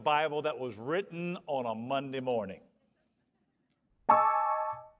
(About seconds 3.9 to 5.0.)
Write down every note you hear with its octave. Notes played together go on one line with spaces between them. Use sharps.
D#5 G#5 A5 C#6 D6 E6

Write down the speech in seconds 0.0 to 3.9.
Bible that was written on a Monday morning.